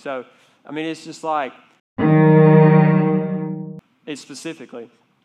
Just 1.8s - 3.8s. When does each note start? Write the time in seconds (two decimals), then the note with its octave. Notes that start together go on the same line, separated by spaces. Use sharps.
2.00 D#3 F#3 G3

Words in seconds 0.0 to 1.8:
So, I mean, it's just like,